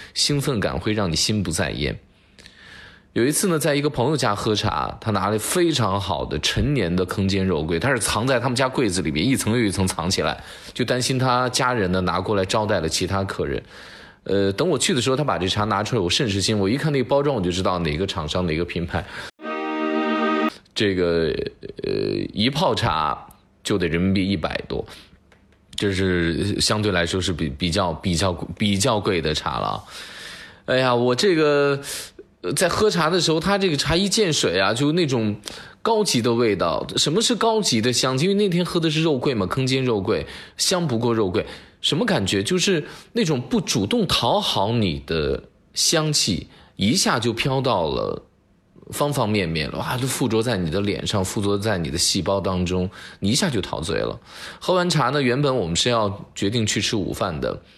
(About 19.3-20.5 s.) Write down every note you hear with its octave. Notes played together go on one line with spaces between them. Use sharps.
A#3 D#4 G4